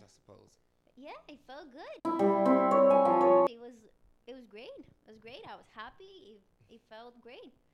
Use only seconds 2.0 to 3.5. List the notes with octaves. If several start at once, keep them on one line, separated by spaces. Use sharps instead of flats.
E4
G3
C4
C#5
G#5
F3
C#5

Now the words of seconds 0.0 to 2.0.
good. I suppose. Yeah, it felt good.